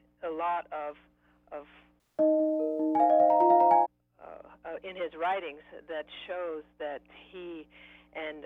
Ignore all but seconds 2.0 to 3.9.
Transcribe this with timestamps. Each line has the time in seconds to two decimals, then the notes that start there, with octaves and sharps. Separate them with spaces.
2.19 D#4 D#5
2.40 D#4
2.59 A#4
2.79 D#4
2.95 G#5
3.00 C5 F5
3.10 D#5
3.20 C5 F5
3.30 A#5
3.40 F4 A#5
3.50 F5
3.60 C5 A#5
3.71 G#5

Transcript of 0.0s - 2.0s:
a lot of of